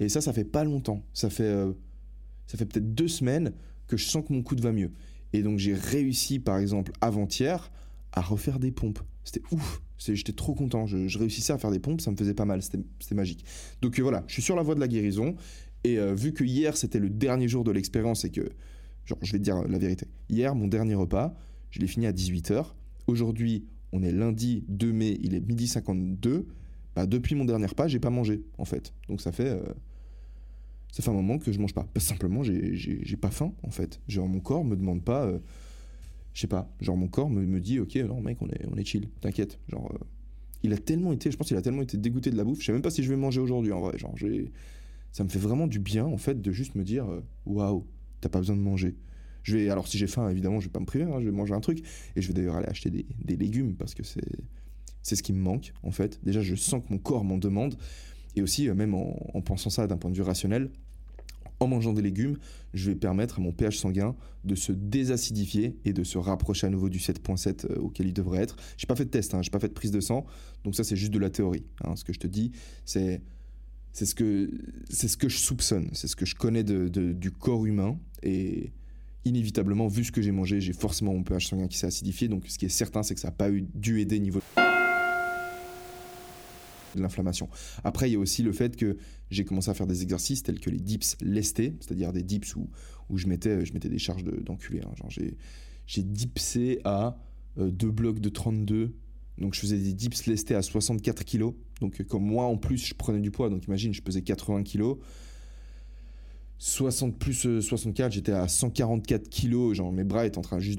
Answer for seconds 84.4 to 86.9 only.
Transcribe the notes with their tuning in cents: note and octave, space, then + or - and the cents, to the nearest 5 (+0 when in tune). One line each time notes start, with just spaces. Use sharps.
F#4 -30 F5 +10